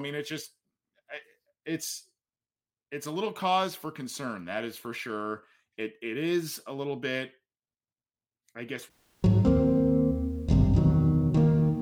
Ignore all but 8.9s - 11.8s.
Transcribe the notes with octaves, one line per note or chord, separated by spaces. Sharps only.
G#2 F#3
D#2 A#3 C4
D#1 G#1 G2 C3
E2 B2 D#3 F#3
D#3 A#3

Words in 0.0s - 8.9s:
I mean, it's just it's it's a little cause for concern. That is for sure. It it is a little bit, I guess,